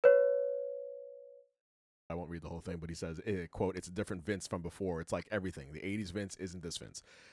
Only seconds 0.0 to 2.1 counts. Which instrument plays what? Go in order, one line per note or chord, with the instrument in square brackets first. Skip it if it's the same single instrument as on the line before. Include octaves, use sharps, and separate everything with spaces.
[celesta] B4 C#5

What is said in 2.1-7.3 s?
I won't read the whole thing, but he says eh, quote It's a different Vince from before. It's like everything. The '80s Vince isn't this Vince.